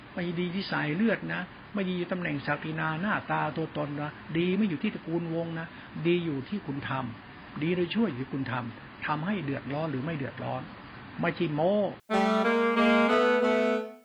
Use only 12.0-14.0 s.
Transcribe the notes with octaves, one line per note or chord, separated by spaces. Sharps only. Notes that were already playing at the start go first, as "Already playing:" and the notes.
G3 A3
G#3 A#3
G#3 A#3
A3 B3
A3 B3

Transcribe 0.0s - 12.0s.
ไม่ดีที่สายเลือดนะไม่ดีตำแหน่งศักดินาหน้าตาตัวตนนะดีไม่อยู่ที่ตระกูลวงนะดีอยู่ที่คุณทำดีโดยช่วยอยู่ที่คุณทำทำให้เดือดร้อนหรือไม่เดือดร้อนไม่ใช่โม